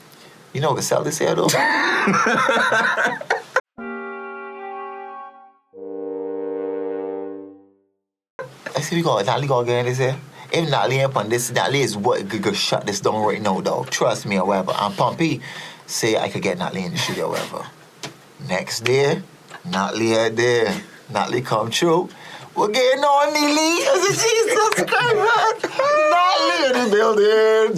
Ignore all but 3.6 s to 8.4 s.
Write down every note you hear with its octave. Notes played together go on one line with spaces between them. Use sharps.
A#3 C#4 G4 F5 F6
G5 C#6
G2 A#4